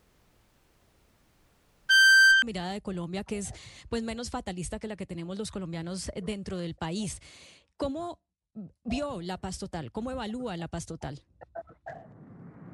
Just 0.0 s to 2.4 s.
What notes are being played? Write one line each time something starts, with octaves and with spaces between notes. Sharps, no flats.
G6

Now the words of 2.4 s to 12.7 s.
mirada de Colombia que es pues menos fatalista que la que tenemos los colombianos dentro del país. ¿Cómo vio la paz total? ¿Cómo evalúa la paz total?